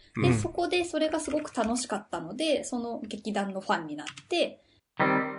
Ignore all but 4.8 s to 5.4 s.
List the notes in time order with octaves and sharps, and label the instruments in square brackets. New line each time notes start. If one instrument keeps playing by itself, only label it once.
[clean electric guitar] D#3 G3 C4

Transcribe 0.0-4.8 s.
で、うん。そこでそれがすごく楽しかったので、その劇団のファンになって、